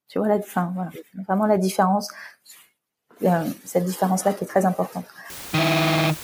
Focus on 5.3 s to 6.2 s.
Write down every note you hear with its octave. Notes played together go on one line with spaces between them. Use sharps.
D#3 E4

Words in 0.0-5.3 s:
Tu vois la, fin, voilà, vraiment la différence, euh, cette différence-là qui est très importante.